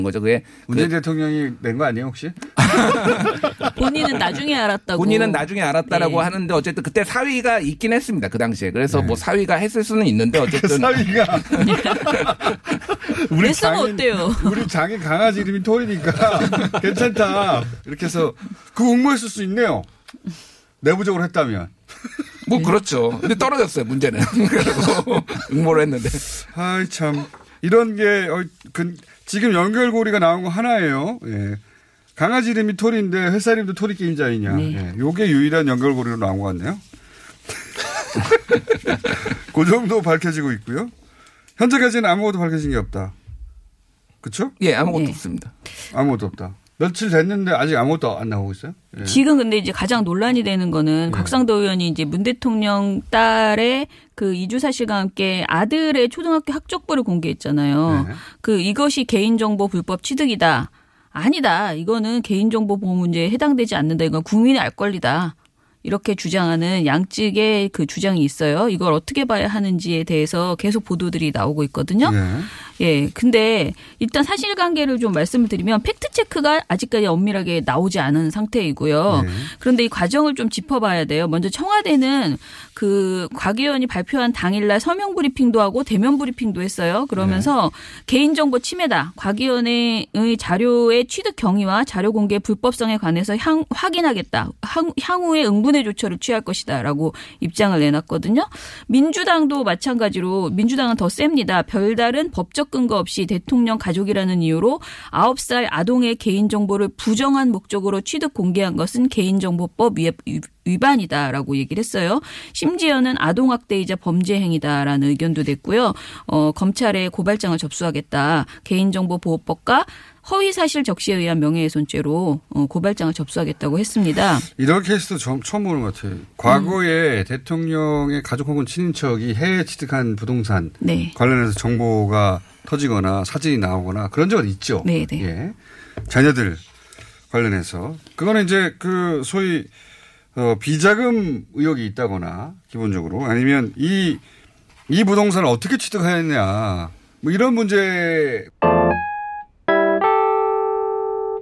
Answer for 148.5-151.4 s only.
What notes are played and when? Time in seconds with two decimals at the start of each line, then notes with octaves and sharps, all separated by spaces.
148.62 E2 F3 A3 F4 D5 A5
148.91 G#5
149.68 G3 E4 E5 G#6
150.01 G4 A4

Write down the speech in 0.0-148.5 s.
거죠. 그게 문재인 대통령이 낸거 아니에요 혹시? 본인은 나중에 알았다고. 본인은 나중에 알았다라고 네. 하는데 어쨌든 그때 사위가 있긴 했습니다. 그 당시에. 그래서 네. 뭐 사위가 했을 수는 있는데 어쨌든 사위가 우리 냈으면 어때요? 우리 장인 강아지 이름이 토리니까 괜찮다. 이렇게 해서 그 응모했을 수 있네요. 내부적으로 했다면. 뭐 그렇죠. 근데 떨어졌어요. 문제는. 그래서 응모를 했는데. 아이 참 이런 게 어, 그, 지금 연결고리가 나온 거 하나예요. 예. 강아지 이름이 토리인데 회사 이름도 토리 게임자이냐. 네. 예. 요게 유일한 연결고리로 나온 것 같네요. 그 정도 밝혀지고 있고요. 현재까지는 아무것도 밝혀진 게 없다. 그렇죠? 예, 아무것도 예. 없습니다. 아무것도 없다. 며칠 됐는데 아직 아무것도 안 나오고 있어요? 예. 지금 근데 이제 가장 논란이 되는 거는 곽상도 의원이 이제 문 대통령 딸의 그 이주 사실과 함께 아들의 초등학교 학적부를 공개했잖아요. 네. 그 이것이 개인정보 불법 취득이다. 아니다. 이거는 개인정보 보호 문제에 해당되지 않는다. 이건 국민의 알 권리다. 이렇게 주장하는 양측의 그 주장이 있어요. 이걸 어떻게 봐야 하는지에 대해서 계속 보도들이 나오고 있거든요. 예. 예. 근데 일단 사실관계를 좀 말씀을 드리면 팩트 체크가 아직까지 엄밀하게 나오지 않은 상태이고요. 네. 그런데 이 과정을 좀 짚어봐야 돼요. 먼저 청와대는 그곽 의원이 발표한 당일날 서명 브리핑도 하고 대면 브리핑도 했어요. 그러면서 개인정보 침해다. 곽 의원의 자료의 취득 경위와 자료 공개 불법성에 관해서 향, 확인하겠다. 향, 향후에 응분의 조처를 취할 것이다라고 입장을 내놨거든요. 민주당도 마찬가지로 민주당은 더 셉니다. 별다른 법적 근거 없이 대통령 가족이라는 이유로 9살 아동의 개인정보를 부정한 목적으로 취득 공개한 것은 개인정보법 위에 위반이다라고 얘기를 했어요. 심지어는 아동학대이자 범죄 행위다라는 의견도 냈고요. 어, 검찰에 고발장을 접수하겠다. 개인정보보호법과 허위사실 적시에 의한 명예훼손죄로 어, 고발장을 접수하겠다고 했습니다. 이런 케이스도 처음, 처음 보는 것 같아요. 과거에 대통령의 가족 혹은 친인척이 해외 취득한 부동산 네. 관련해서 정보가 터지거나 사진이 나오거나 그런 적은 있죠. 네, 네. 예. 자녀들 관련해서. 그거는 이제 그 소위 어, 비자금 의혹이 있다거나 기본적으로 아니면 이, 이 부동산을 어떻게 취득하였냐 뭐 이런 문제